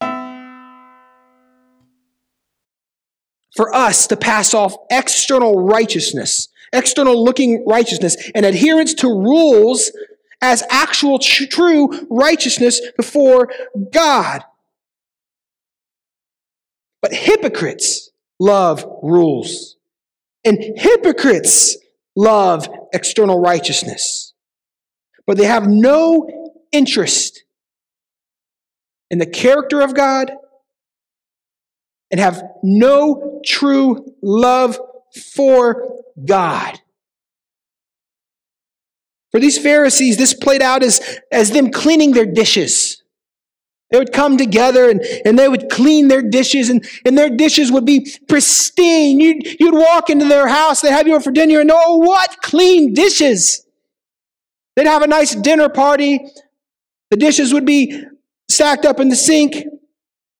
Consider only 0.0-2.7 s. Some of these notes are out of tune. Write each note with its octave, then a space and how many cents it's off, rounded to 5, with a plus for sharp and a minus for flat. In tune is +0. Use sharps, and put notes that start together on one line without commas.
B3 +45 E5 +0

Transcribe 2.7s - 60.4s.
for us to pass off external righteousness, external looking righteousness, and adherence to rules as actual tr- true righteousness before God. But hypocrites love rules, and hypocrites love external righteousness, but they have no interest in the character of God and have no true love for God. For these Pharisees, this played out as, as them cleaning their dishes. They would come together and, and they would clean their dishes, and, and their dishes would be pristine. You'd, you'd walk into their house, they'd have you over for dinner, and oh, what clean dishes! They'd have a nice dinner party. The dishes would be stacked up in the sink.